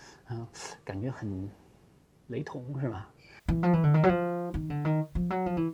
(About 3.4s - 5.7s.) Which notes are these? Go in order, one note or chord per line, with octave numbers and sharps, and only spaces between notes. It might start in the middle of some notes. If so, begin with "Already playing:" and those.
E3
F3
E3
D3
D#3
F#3
F3
D#3
D3
D#3
F3
F#3
F3
E3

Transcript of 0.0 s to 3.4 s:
嗯，感觉很雷同是吧？